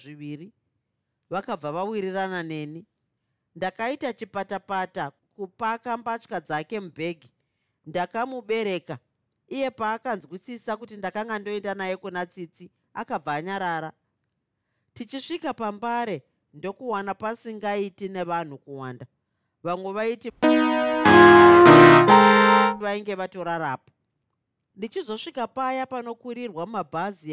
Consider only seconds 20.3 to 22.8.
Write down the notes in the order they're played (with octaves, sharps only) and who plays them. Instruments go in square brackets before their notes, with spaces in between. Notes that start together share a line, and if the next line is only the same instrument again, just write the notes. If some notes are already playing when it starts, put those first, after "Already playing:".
[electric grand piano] B3 D#4
[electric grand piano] E2 G#2 [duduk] F4 [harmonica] G#5
[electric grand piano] B2 D#3 D4 [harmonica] D#4 E5
[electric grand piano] G#3 G5 A#5 [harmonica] A4 A#4 C5